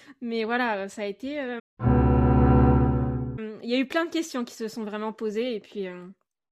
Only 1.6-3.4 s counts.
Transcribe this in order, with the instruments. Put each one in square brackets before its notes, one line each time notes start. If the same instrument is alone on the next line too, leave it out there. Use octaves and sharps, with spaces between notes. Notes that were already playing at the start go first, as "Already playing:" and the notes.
[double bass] C#2 B2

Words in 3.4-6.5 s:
Il y a eu plein de questions qui se sont vraiment posées, et puis,